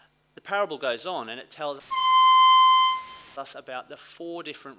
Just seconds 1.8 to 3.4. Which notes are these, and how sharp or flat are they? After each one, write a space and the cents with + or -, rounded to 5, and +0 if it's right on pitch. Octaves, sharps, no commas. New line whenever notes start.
C6 -15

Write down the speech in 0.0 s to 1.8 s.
the parable goes on and it tells